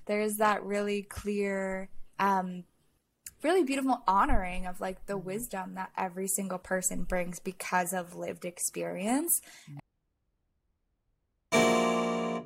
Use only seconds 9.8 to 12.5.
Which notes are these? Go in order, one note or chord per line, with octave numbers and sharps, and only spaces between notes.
F3 F#3 G#3 A#3 D4 E4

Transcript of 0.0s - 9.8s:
there's that really clear um really beautiful honoring of like the mm-hmm. wisdom that every single person brings because of lived experience mm-hmm.